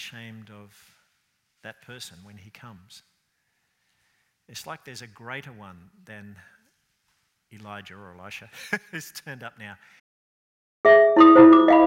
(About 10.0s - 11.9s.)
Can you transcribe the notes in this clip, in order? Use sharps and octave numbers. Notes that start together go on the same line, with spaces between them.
G#4 E5
E4 C6 D#6
E4 F4 C5
D6
D#5 F5 B5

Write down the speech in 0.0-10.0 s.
ashamed of that person when he comes. It's like there's a greater one than Elijah or Elisha who's turned up now.